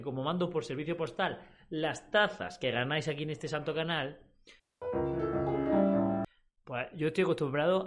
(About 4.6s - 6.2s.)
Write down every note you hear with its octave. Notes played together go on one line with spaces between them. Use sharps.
B4
C#2 A#4
E3
A4
C#2
G#4
C#3
D#4
G3 E4
A1